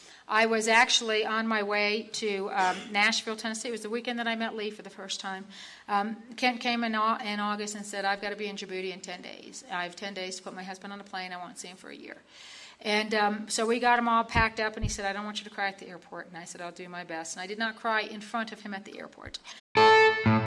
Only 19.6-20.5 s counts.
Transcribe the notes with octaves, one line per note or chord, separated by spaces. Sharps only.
A2 A4
A2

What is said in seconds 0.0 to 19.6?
I was actually on my way to um, Nashville, Tennessee. It was the weekend that I met Lee for the first time. Um, Kent came in, in August and said, I've got to be in Djibouti in 10 days. I have 10 days to put my husband on a plane. I won't see him for a year. And um, so we got him all packed up, and he said, I don't want you to cry at the airport. And I said, I'll do my best. And I did not cry in front of him at the airport.